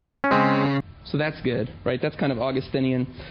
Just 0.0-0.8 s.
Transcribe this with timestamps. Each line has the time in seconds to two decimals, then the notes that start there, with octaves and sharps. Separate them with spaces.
0.24 C#4
0.31 C#3 G#3 C4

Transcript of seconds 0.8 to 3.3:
So that's good, right? That's kind of Augustinian.